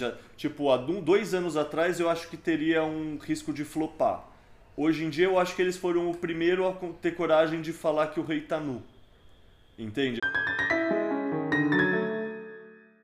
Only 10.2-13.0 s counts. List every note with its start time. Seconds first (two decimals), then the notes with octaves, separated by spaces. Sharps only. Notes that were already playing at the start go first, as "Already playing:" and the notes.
10.23 G6
10.35 G#6
10.47 A6
10.59 A#6
10.70 E4 B6
10.91 G#3
11.11 C#4
11.32 D#3
11.52 D3 A#6
11.72 F#3 A6
11.79 G#6
11.93 A3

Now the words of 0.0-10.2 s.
Já, tipo, há dois anos atrás eu acho que teria um risco de flopar. Hoje em dia eu acho que eles foram o primeiro a ter coragem de falar que o rei está nu. Entende?